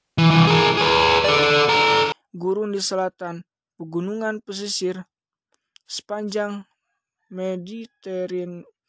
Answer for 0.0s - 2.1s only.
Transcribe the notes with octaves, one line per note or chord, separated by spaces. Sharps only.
E3
C2 E3
G#4 A#4
G#4 B4
A4 D5
A4 A#5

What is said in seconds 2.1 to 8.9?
gurun di selatan, pegunungan pesisir, sepanjang Mediteran